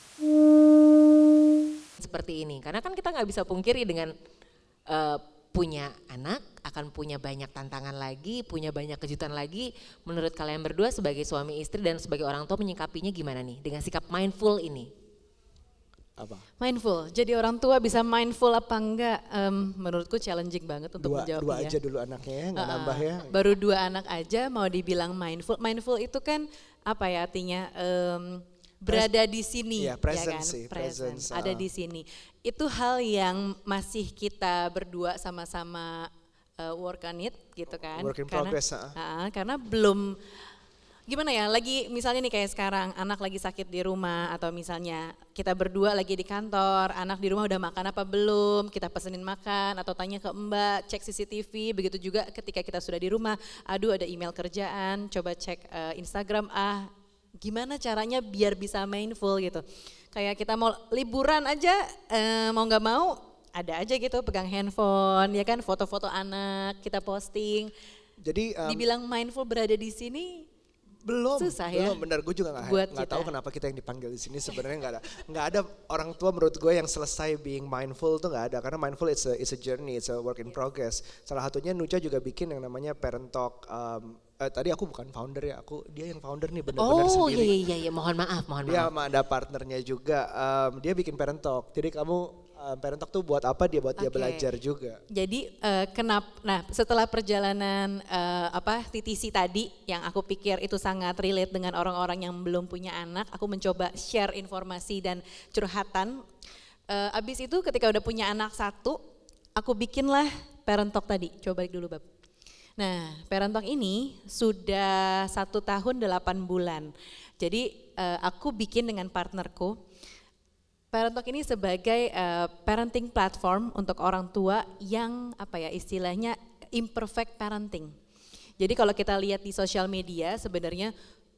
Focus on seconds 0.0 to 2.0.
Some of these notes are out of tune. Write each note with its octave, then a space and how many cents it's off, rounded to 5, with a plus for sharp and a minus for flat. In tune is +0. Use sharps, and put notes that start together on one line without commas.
D#4 -40